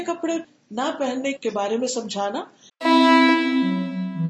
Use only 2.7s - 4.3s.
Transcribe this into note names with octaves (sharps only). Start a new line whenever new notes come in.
C4 E4
C4
C#4
C4
F#3
E3